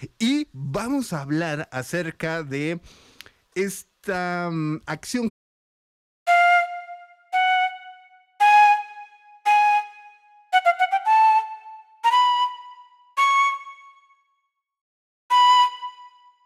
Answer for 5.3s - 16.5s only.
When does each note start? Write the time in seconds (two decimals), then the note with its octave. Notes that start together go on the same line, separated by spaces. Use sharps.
6.27 F5
7.33 F#5
8.40 G#5
9.46 G#5
10.53 F#5
10.65 F5
10.79 F#5
10.92 G5
11.06 A5
12.04 A#5
12.12 B5
13.17 C#6
15.31 B5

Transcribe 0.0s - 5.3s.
y vamos a hablar acerca de esta mm, acción